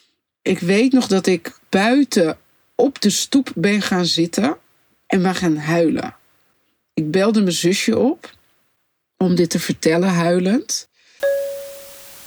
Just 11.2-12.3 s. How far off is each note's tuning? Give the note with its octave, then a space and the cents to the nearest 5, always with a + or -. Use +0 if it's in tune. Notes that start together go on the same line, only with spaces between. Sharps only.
C#5 +10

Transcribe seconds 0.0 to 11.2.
Ik weet nog dat ik buiten op de stoep ben gaan zitten en ben gaan huilen. Ik belde mijn zusje op om dit te vertellen, huilend.